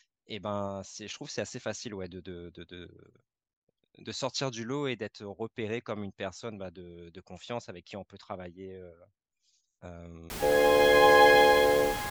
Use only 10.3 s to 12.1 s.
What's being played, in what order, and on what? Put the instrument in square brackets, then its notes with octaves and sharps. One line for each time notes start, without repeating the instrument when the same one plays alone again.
[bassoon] D2 [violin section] G#5 C6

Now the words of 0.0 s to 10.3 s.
Et eh ben, je trouve c'est assez facile ouais, de, de, de sortir du lot et d'être repéré comme une personne bah, de, confiance avec qui on peut travailler